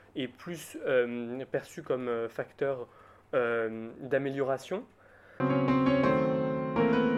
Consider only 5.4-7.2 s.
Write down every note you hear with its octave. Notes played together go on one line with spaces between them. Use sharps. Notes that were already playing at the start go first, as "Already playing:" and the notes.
Already playing: C#3 F#3 B3 C4 C5
C#4 C#5
C4 C5
C#4 C#5
D#3 F#3 A3 C4 C5
E3 A3 A#3 C4 A#4
B3 B4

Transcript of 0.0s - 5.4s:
et plus perçu comme facteur d'amélioration.